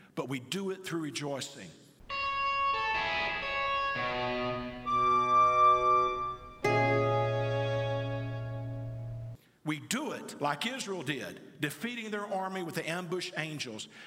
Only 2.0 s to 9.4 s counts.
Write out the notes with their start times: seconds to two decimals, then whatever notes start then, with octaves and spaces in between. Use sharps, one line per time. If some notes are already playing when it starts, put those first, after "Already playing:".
2.10 C#5
2.74 A4
2.95 E4 G#4
3.42 C#5
3.95 B2
4.86 B2 D6
6.64 A#2 C#4 G#4 D#5 E5